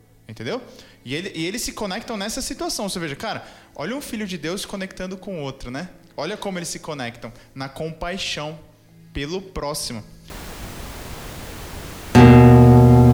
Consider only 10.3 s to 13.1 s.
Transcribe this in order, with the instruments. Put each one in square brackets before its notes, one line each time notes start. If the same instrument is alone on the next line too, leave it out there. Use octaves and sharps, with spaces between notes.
[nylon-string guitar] D#2 B2